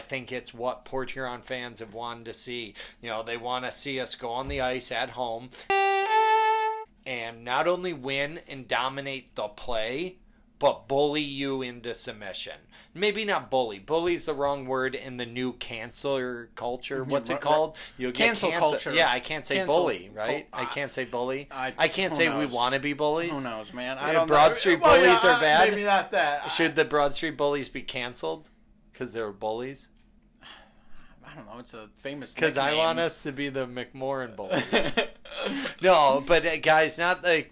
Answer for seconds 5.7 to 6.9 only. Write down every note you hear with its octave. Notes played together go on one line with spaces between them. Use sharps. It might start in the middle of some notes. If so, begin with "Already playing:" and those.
Already playing: G4
A4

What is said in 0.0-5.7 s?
think it's what Port Huron fans have wanted to see. You know, they want to see us go on the ice at home